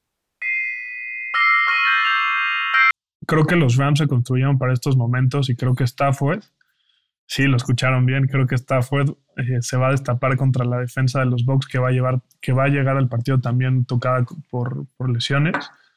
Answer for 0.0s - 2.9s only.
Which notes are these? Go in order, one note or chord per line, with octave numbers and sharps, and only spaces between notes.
B6 C7 D#7
D6 E6 F6 A#6 C7 G7
C#6 F6 A#6 D#7 F#7
G6 A6 F#7
G6 E7 F7
E6 F6 G6 A#6 C7 D7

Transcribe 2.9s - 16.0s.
creo que los Rams se construyeron para estos momentos y creo que Stafford, sí, lo escucharon bien, creo que Stafford eh, se va a destapar contra la defensa de los Bucks que va a llevar, que va a llegar al partido también tocada por, por lesiones.